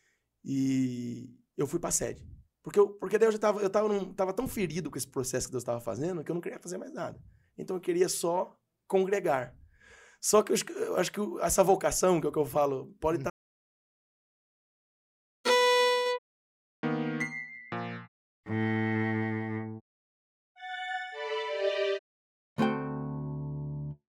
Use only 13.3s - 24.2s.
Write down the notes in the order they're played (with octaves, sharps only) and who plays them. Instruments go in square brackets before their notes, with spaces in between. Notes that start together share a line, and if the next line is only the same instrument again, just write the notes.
[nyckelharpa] B4
[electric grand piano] D#3 A#3 B3
B6 C7
A#2 F3
[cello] A2
[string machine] F#5 A6
A4 D5 B5
G4 D5 D#5
[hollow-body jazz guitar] D2 A3 C4 F#4 G5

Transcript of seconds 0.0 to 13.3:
E eu fui pra sede. Porque, eu, porque daí eu já tava, eu tava, num, tava tão ferido com esse processo que Deus estava fazendo que eu não queria fazer mais nada. Então eu queria só congregar. Só que eu acho que, eu acho que essa vocação, que é o que eu falo, pode estar.